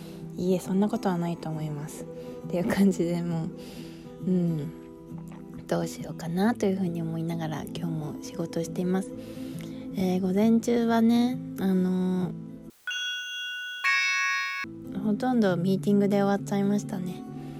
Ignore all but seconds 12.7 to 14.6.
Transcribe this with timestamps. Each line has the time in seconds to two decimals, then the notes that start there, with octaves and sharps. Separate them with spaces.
12.87 F#6 F7
13.84 C#6 G#6 A#6 C#7 D7 E7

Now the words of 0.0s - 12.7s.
いいえそんなことはないと思います。っていう感じでもううんどうしようかなというふうに思いながら今日も仕事しています。え、午前中はねあの、